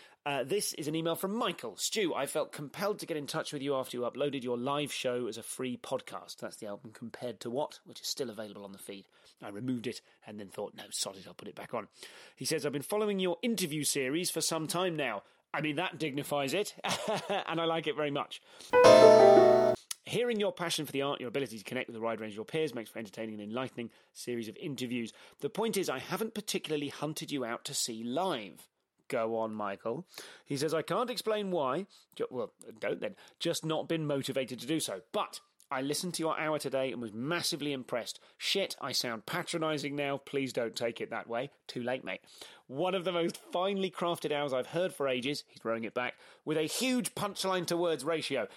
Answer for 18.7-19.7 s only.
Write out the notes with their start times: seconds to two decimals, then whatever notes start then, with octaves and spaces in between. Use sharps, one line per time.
18.73 B4
18.84 B2 A3 D#4 C5
19.02 A4
19.19 G4
19.36 F#4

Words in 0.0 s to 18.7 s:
Uh, this is an email from Michael. Stu, I felt compelled to get in touch with you after you uploaded your live show as a free podcast. That's the album Compared to What, which is still available on the feed. I removed it and then thought, no, sod it, I'll put it back on. He says, I've been following your interview series for some time now. I mean, that dignifies it, and I like it very much.